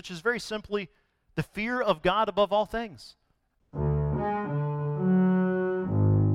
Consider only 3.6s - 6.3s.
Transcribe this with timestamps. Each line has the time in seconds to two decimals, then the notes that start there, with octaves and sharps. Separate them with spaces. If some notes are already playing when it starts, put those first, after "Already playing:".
3.75 D2
4.16 G#3
4.49 D3
4.97 F#3
5.90 G#1